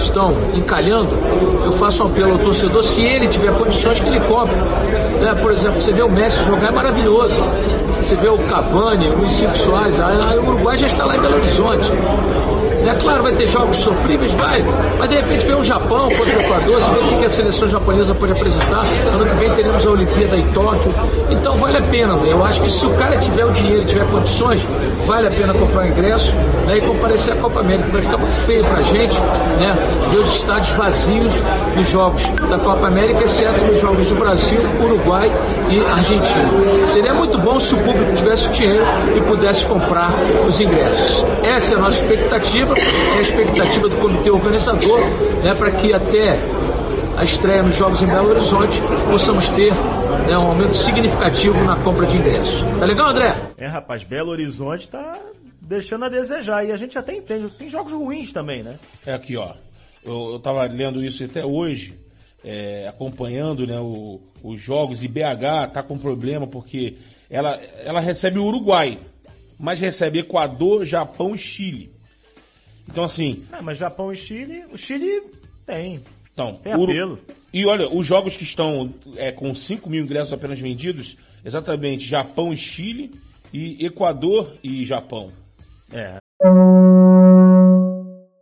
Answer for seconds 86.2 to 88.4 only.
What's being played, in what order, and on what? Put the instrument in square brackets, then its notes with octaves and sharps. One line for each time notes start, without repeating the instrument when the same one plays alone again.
[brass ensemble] F#3 C#5